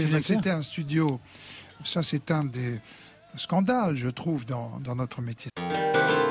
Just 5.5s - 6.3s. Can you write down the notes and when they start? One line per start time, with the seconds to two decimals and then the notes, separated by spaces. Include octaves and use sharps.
5.57 F2
5.70 D#3 G3
5.94 C3 D#3 A#3 E4 B4 F#5
6.07 G2 A3 E4 F4 C5 A5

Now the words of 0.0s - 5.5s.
C'était un studio. Ça, c'est un des scandales, je trouve, dans, dans notre métier.